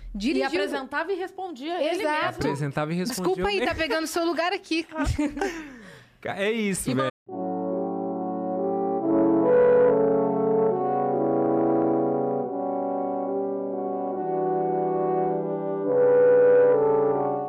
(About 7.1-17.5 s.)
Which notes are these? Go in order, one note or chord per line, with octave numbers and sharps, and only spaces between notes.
A2 F#3 A3 C#4 F#4
G4
F#4
G4
C#3 F#3 A3 C#4 E4
B4
A4
C#3 G3 B3 F#4
E4
B2 G3 C#4 F#4
G4
F#4
E3 G3 D4 F#4
G4
C#3 G3 D4 B4
A4
F#4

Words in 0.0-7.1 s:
E dirigiu. apresentava e respondia ele Exato. mesmo. Apresentava e respondia. Desculpa aí, tá pegando seu lugar aqui. É isso, E velho.